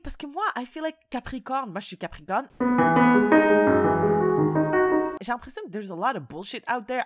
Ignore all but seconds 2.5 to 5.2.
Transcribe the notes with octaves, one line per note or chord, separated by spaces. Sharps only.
B3
E3
B3
G#3
D#4
G#3
F#2
E3
G#3
F#4
D#3
D#4
F#4
D#4